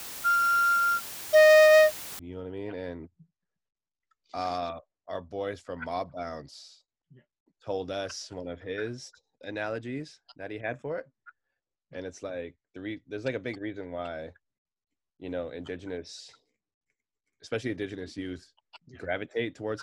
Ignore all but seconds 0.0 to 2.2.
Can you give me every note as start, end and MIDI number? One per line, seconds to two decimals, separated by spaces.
0.24 0.96 89
1.33 1.86 75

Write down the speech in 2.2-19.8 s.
you know what I mean? And uh our boys from Mob Bounce told us one of his analogies that he had for it. And it's like the re- there's like a big reason why, you know, indigenous especially indigenous youth gravitate towards